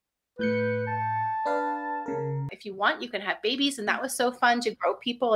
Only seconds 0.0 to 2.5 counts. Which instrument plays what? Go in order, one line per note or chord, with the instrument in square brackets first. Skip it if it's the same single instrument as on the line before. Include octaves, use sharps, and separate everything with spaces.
[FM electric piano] A2 G6 C#7 [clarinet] B4
[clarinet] A5
[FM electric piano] D4 B4 F5
C#3 A#4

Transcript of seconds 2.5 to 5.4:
if you want you can have babies and that was so fun to grow people